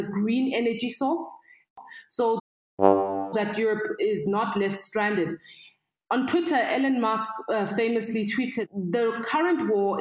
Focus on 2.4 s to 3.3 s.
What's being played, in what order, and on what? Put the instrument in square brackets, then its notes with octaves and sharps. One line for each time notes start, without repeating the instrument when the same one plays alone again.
[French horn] G2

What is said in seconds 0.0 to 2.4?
green energy source so